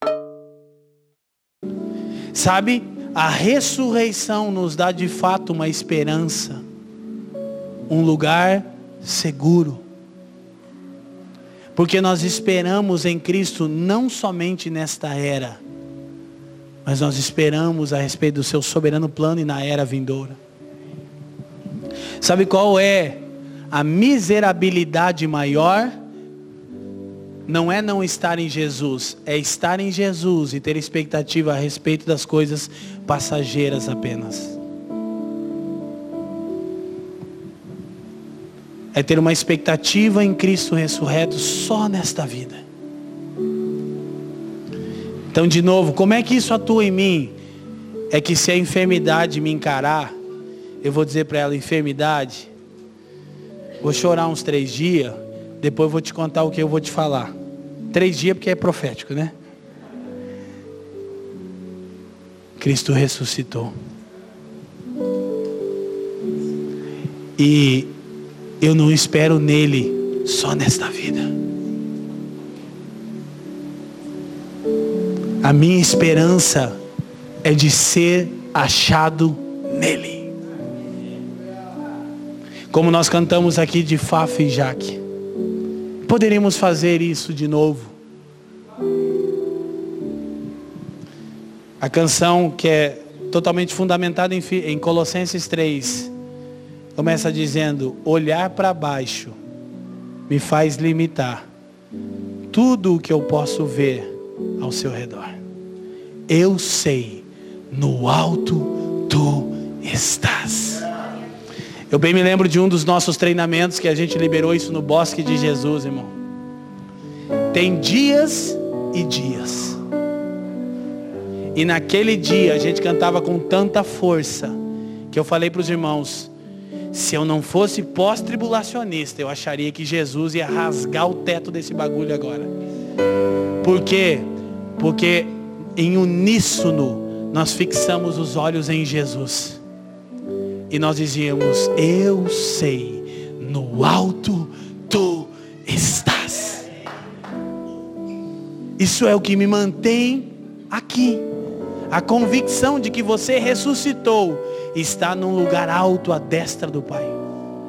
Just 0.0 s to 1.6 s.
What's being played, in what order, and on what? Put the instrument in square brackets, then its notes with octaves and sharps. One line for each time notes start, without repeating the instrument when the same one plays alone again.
[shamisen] D3 D#5